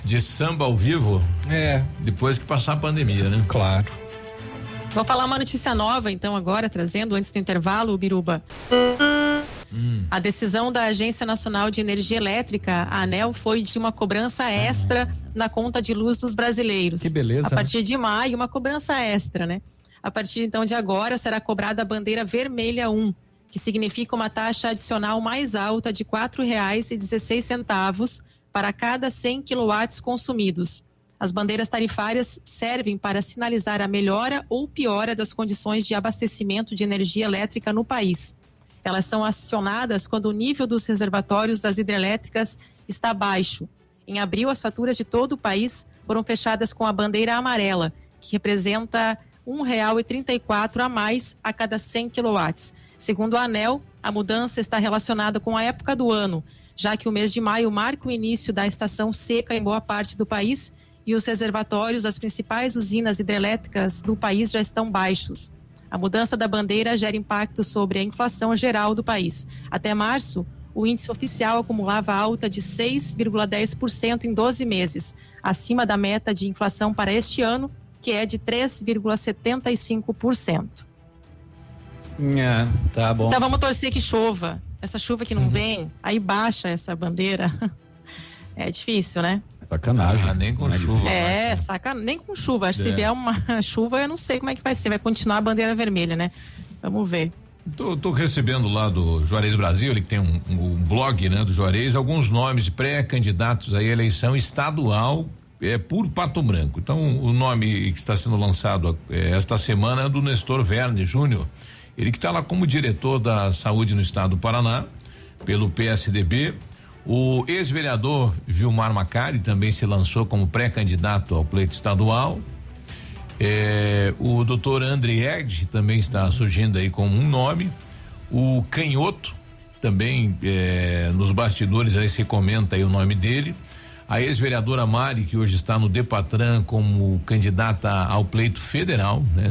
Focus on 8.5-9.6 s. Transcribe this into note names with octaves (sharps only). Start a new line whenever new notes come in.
B3
D4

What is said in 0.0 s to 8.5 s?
De samba ao vivo? É. Depois que passar a pandemia, né? Claro. Vou falar uma notícia nova, então, agora, trazendo antes do intervalo, Biruba.